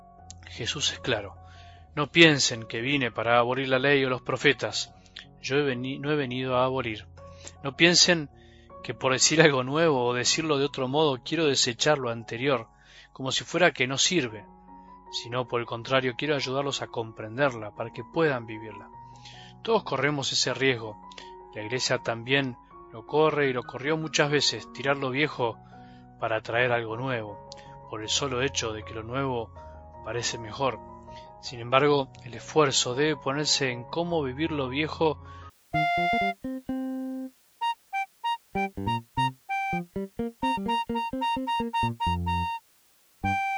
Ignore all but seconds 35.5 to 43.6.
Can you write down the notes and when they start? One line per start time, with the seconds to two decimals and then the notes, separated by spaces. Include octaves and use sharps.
35.74 D#3 F5
35.97 F3
36.13 A#3
36.21 G3
36.44 C4
36.69 C4
37.61 A#5
37.93 G5
38.24 A#5
38.55 G3 G5
38.77 G2
38.87 A#2 A#5
39.17 C3 A#5
39.49 G5
39.73 F3
39.96 G3
40.19 A#3
40.42 C4 A#5
40.57 G3
40.66 A#3 A#5
40.89 A#3
40.95 A#5
41.13 C4
41.21 A#5
41.36 C4
41.47 A#5
41.60 A#3
41.73 A#5
41.83 A#2
42.00 A#5
42.06 F2
42.27 A#5
43.24 G2 G5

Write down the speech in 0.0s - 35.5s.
Jesús es claro. No piensen que vine para abolir la ley o los profetas. Yo no he venido a abolir. No piensen que por decir algo nuevo o decirlo de otro modo quiero desechar lo anterior, como si fuera que no sirve, sino por el contrario quiero ayudarlos a comprenderla para que puedan vivirla. Todos corremos ese riesgo. La Iglesia también lo corre y lo corrió muchas veces, tirar lo viejo para traer algo nuevo, por el solo hecho de que lo nuevo parece mejor. Sin embargo, el esfuerzo debe ponerse en cómo vivir lo viejo